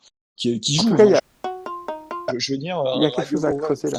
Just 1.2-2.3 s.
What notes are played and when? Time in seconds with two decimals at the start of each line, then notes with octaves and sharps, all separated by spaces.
1.44 F#4
1.66 F4
1.88 D#4
2.11 F4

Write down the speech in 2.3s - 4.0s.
a- je, je veux dire, il y a euh, quelque chose à Radio creuser là.